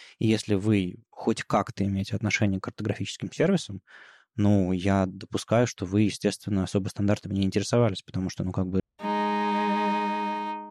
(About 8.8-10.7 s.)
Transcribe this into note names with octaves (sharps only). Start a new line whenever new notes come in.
G#3 D#4